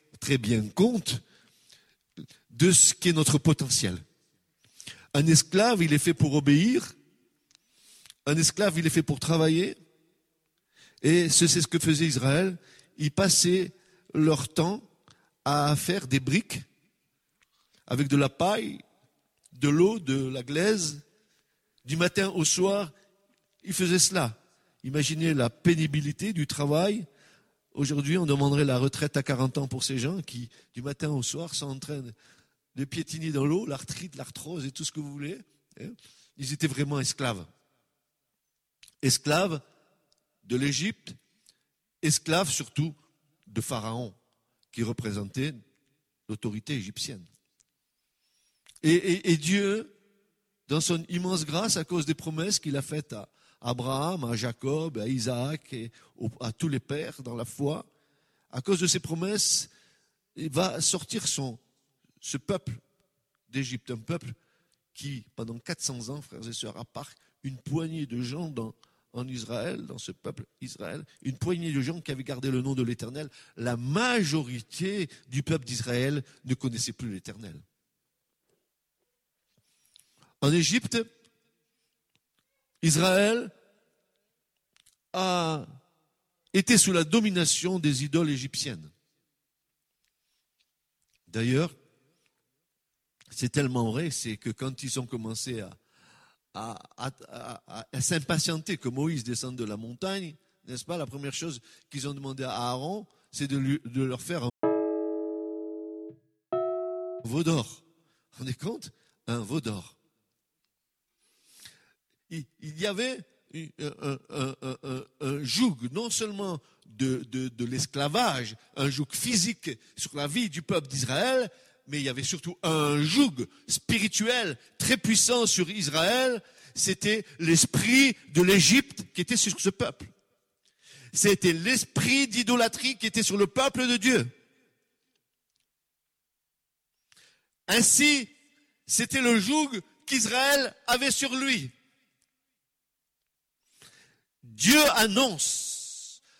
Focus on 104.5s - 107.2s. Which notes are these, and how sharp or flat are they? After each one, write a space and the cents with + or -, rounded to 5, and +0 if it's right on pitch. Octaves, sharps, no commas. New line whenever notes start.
E4 -30 G#4 +45 D5 +20
F#4 -25 E5 -20